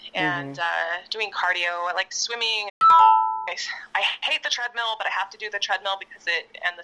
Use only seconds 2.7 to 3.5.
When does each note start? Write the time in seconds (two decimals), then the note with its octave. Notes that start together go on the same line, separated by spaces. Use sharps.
2.81 E6
2.90 B5
2.99 A5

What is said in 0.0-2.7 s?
And uh, doing cardio, I like swimming.